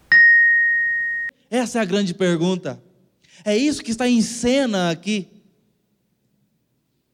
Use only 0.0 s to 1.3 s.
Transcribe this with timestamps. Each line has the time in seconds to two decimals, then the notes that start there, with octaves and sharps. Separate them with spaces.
0.12 A#6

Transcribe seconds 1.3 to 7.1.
Essa é a grande pergunta. É isso que está em cena aqui.